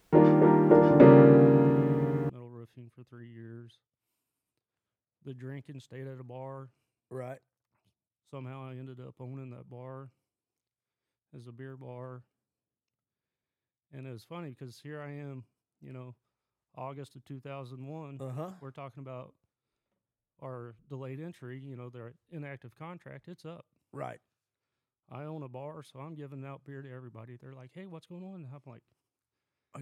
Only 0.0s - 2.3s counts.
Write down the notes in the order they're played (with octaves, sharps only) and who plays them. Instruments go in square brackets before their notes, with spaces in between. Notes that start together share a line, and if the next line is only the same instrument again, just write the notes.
[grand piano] D#3 [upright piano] G3 A#3 D4 F4 A#4
[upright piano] G3 A#3 D4 F4 A#4
[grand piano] D#3 [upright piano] G3 A#3 D4 F4 A#4
[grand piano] D#3
D3
[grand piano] C#3 [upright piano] G3 A#3 D4 F4 A#4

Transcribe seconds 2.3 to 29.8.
metal roofing for three years. The drinking stayed at a bar. Right. Somehow I ended up owning that bar as a beer bar. And it was funny because here I am, you know, August of 2001. Uh huh. we're talking about our delayed entry, you know, their inactive contract. It's up. Right. I own a bar, so I'm giving out beer to everybody. They're like, "Hey, what's going on?" And I'm like, I